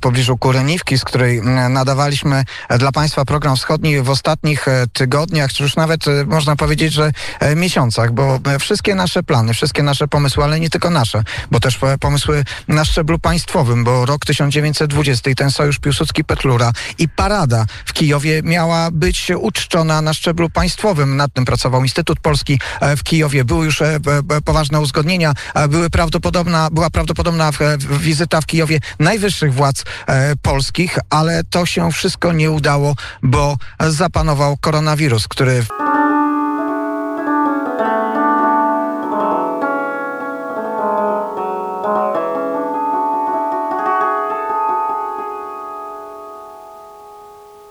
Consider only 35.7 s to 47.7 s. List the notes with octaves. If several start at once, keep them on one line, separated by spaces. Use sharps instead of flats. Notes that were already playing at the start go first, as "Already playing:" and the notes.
Already playing: F#4 G#4
D4
C#4
D4
G#4
E4
F#4
E4
D4
C#4
B3
A3
B3
D4
E4 F#4
F#3
G#3
F#3
E3
C#4
C#4
B3
A3
B3
G#3
G#3
F#3
F#3
G#3
F#3
E3
C#4
D4
G#4
F#4
F#4
F#4
E4
F#4
F#4
G#4
F#4
G#4
A4
G#4
F#4
G#4
G#4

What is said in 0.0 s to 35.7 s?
pobliżu Kureniwki, z której mm, nadawaliśmy e, dla Państwa program wschodni w ostatnich e, tygodniach, czy już nawet e, można powiedzieć, że miesiącach, bo wszystkie nasze plany, wszystkie nasze pomysły, ale nie tylko nasze, bo też pomysły na szczeblu państwowym, bo rok 1920 i ten Sojusz Piłsudski-Petlura i parada w Kijowie miała być uczczona na szczeblu państwowym. Nad tym pracował Instytut Polski w Kijowie. Były już poważne uzgodnienia, były prawdopodobna, była prawdopodobna wizyta w Kijowie najwyższych władz e, polskich, ale to się wszystko nie udało, bo zapanował koronawirus, który